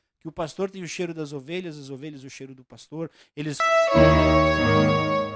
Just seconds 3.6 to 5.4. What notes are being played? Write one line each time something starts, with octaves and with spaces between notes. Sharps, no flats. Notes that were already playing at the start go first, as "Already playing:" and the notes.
Already playing: E5
D#2 D#3 A#3 E4 C#5
G#2 D#3 A#3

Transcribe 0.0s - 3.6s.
que o pastor tem o cheiro das ovelhas, as ovelhas o cheiro do pastor, eles